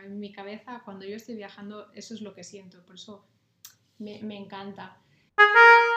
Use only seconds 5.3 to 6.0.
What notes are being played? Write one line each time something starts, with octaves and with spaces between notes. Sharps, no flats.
G#4
A#4